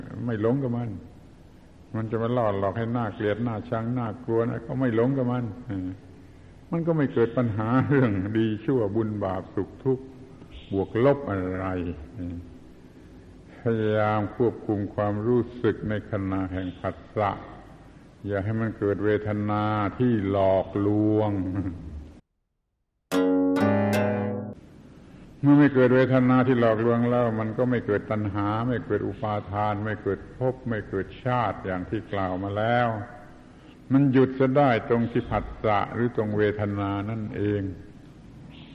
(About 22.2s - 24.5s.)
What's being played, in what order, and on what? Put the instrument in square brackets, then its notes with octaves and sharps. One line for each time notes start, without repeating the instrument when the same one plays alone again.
[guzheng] F#2 C#4 A#5
[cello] G#2 [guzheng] D4 G4
[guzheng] B2 C5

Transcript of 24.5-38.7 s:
เมื่อไม่เกิดเวทนาที่หลอกลวงแล้ว มันก็ไม่เกิดตัณหา ไม่เกิดอุปาทาน ไม่เกิดภพไม่เกิดชาติอย่างที่กล่าวมาแล้วมันหยุดจะได้ตรงที่ผัสสะหรือตรงเวทนานั่นเอง